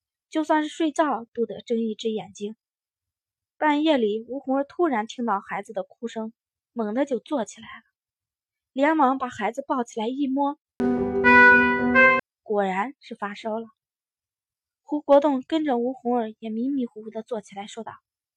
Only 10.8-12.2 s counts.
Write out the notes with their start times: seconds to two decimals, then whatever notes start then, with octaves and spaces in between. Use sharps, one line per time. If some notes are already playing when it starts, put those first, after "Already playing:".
Already playing: G3 B3
10.97 G3
11.24 B3 B4
11.52 B3
11.79 B3
11.95 C5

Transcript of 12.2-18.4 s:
果然是发烧了。胡国栋跟着吴红儿也迷迷糊糊的坐起来，说道